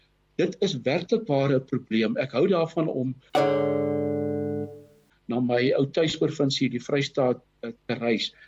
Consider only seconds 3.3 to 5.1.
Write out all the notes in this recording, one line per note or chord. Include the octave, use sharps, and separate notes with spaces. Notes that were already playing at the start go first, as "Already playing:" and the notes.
G#2 D3 C#5 D5 E5 F#5